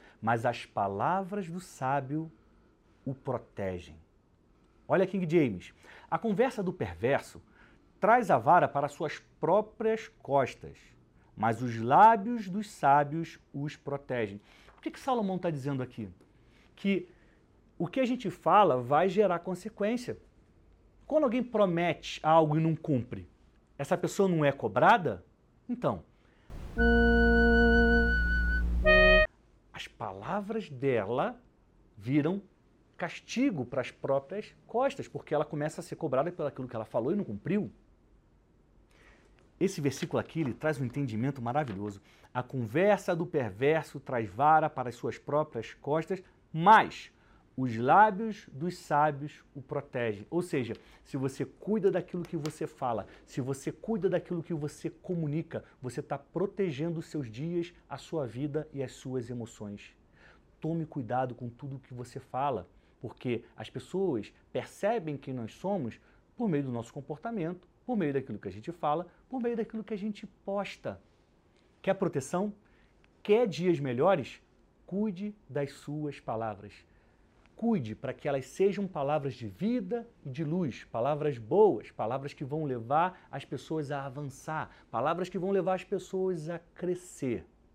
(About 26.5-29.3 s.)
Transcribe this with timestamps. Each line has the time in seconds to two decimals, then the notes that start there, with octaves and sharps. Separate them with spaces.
26.78 A#1 A#3 F#6
28.84 D#1 F#3 D#5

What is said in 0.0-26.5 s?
mas as palavras do sábio o protegem. Olha King James. A conversa do perverso traz a vara para suas próprias costas, mas os lábios dos sábios os protegem. O que, que Salomão está dizendo aqui? que o que a gente fala vai gerar consequência. Quando alguém promete algo e não cumpre, essa pessoa não é cobrada? Então,